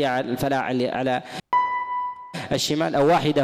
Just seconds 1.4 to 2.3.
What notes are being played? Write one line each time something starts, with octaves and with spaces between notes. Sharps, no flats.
B5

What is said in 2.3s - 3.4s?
الشمال أو واحدة